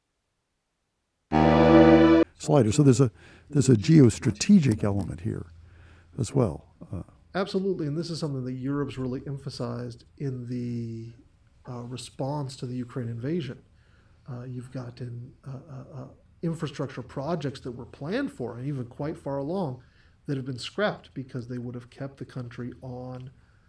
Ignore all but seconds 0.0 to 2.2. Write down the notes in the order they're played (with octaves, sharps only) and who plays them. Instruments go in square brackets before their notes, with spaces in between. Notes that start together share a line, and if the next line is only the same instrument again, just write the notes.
[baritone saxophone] D#2 [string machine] E4 B4 D5